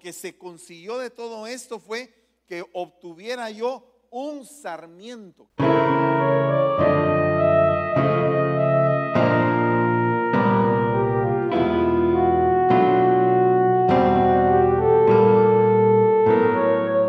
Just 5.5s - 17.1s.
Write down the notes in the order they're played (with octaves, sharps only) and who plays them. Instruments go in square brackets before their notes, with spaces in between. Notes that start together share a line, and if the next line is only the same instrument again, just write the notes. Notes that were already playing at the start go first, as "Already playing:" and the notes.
[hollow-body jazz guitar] C#3 E3 A3 C4 E4 [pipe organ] A#4
[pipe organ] C#5
D5
[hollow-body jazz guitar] F#2 D3 F3 A3 C4 [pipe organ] D#5
[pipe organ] E5
D#5
[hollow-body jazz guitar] C#3 F3 A3 [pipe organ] D#5
[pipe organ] D#5
E5
D#5
[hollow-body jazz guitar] A#2 F3 A#3 D4 [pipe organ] A#4
[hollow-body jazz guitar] C2 A#2 G3 B3
[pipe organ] G4
F4
[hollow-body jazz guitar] E2 B2 G#3 B3 E4 [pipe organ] F4
[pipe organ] F#4
[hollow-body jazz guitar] B2 F#3 A3 D4 F4
E2 B2 G3 C4
[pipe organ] G4
A4
[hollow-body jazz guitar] A#2 G3 A#3
[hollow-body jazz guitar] A2 F#3 B3 [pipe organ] A#4
[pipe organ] C#5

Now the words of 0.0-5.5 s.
que se consiguió de todo esto fue que obtuviera yo un sarmiento.